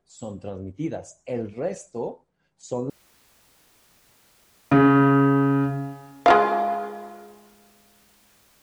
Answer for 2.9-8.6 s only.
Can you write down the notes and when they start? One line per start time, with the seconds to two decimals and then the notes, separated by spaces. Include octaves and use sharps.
4.71 C#3
6.26 G#3 F4 F5